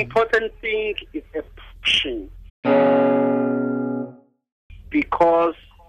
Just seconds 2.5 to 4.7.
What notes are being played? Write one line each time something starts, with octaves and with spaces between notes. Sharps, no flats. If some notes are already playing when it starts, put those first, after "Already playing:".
B2 C#4 G#4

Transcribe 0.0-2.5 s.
important thing is a passion